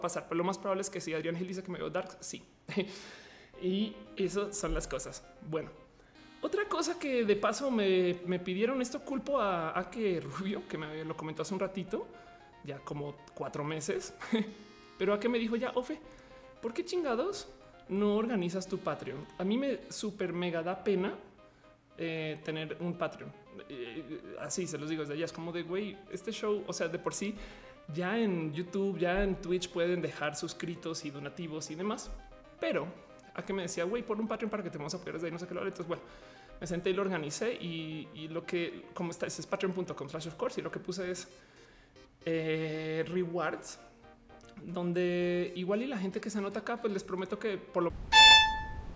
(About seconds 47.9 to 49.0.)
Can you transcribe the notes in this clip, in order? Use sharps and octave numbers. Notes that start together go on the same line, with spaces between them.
A5